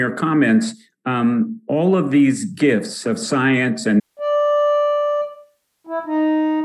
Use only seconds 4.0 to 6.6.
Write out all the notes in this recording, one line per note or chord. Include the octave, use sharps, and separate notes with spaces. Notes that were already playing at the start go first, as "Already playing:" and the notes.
D5
E4
D#4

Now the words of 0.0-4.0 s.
your comments, um, all of these gifts of science and